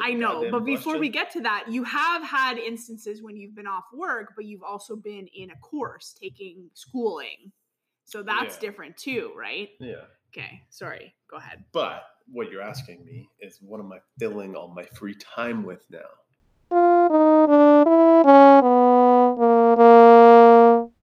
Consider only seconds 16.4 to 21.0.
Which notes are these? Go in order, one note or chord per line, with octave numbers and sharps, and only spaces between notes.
F4
D#4
D4
E4
C#4
B3
A#3
A#3